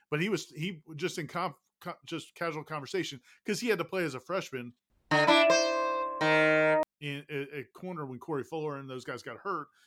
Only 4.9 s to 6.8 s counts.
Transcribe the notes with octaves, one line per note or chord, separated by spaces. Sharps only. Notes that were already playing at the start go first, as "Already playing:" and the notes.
D3
D4 E4
C5
D#3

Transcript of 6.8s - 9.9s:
in at corner when Corey Fuller and those guys got hurt.